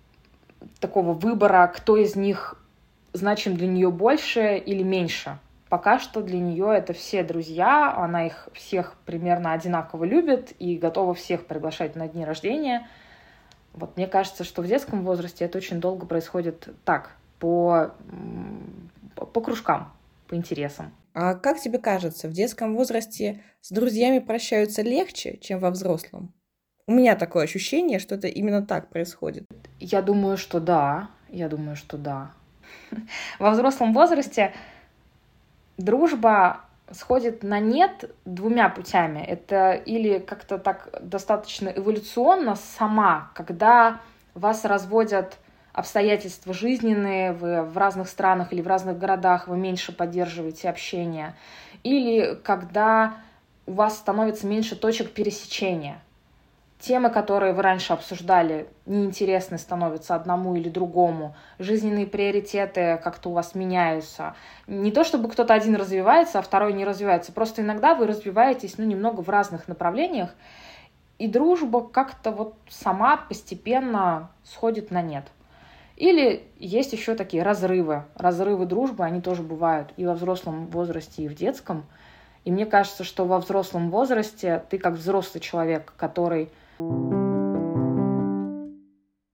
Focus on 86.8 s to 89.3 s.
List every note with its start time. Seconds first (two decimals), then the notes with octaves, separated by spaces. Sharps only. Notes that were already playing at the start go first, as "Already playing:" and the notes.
Already playing: E3
86.90 C3
87.11 G3
87.32 D4
87.55 E3
87.75 C3
87.97 G3
88.18 D4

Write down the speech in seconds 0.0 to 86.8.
такого выбора, кто из них значим для нее больше или меньше. Пока что для нее это все друзья, она их всех примерно одинаково любит и готова всех приглашать на дни рождения. Вот мне кажется, что в детском возрасте это очень долго происходит так, по, по кружкам, по интересам. А как тебе кажется, в детском возрасте с друзьями прощаются легче, чем во взрослом? У меня такое ощущение, что это именно так происходит. Я думаю, что да. Я думаю, что да. Во взрослом возрасте дружба сходит на нет двумя путями. Это или как-то так достаточно эволюционно сама, когда вас разводят обстоятельства жизненные, вы в разных странах или в разных городах, вы меньше поддерживаете общение, или когда у вас становится меньше точек пересечения темы, которые вы раньше обсуждали, неинтересны становятся одному или другому, жизненные приоритеты как-то у вас меняются. Не то чтобы кто-то один развивается, а второй не развивается, просто иногда вы развиваетесь ну, немного в разных направлениях, и дружба как-то вот сама постепенно сходит на нет. Или есть еще такие разрывы. Разрывы дружбы, они тоже бывают и во взрослом возрасте, и в детском. И мне кажется, что во взрослом возрасте ты как взрослый человек, который